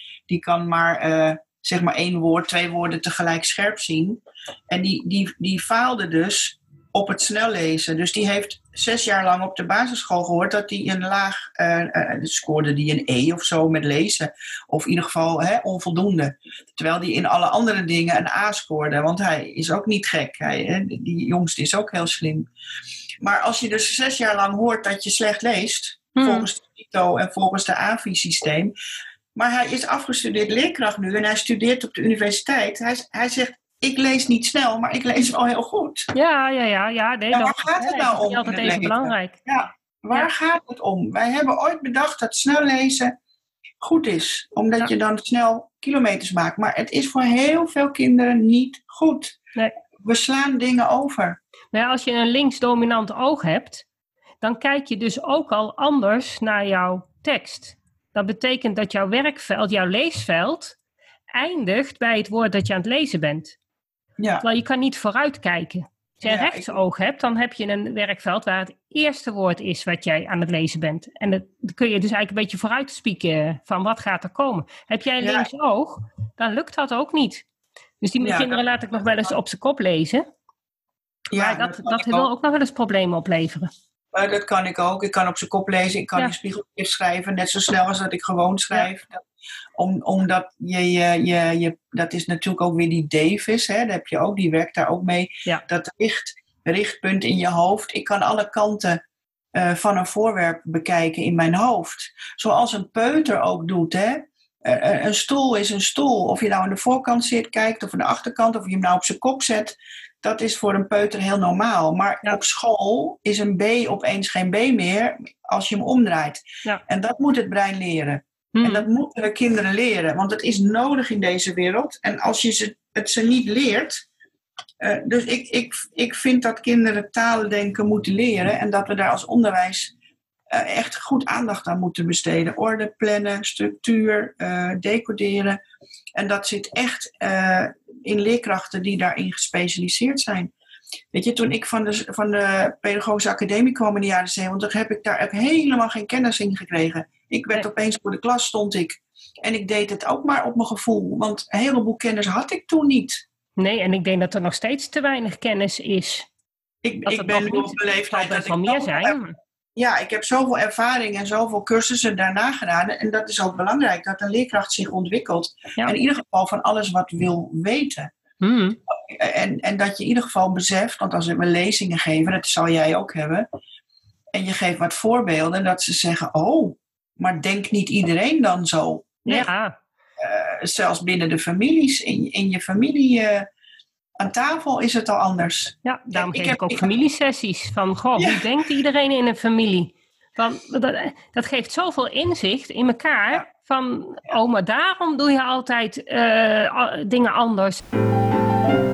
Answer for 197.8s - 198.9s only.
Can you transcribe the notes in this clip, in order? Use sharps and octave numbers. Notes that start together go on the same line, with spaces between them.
A2 G3 C4
G5
A2 G3 C4 A5
G5
E5
C3 G3 C4 F5